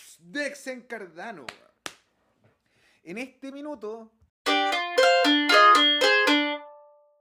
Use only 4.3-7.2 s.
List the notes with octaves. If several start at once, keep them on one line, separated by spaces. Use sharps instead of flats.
D4 G4 D5
F4
C5
F5
D4
F4 G#4 D#5
D4
G#4 C5
D4